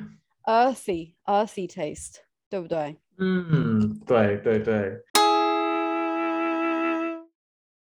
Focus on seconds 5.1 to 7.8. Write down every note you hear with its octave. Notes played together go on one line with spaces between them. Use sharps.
E4 G#4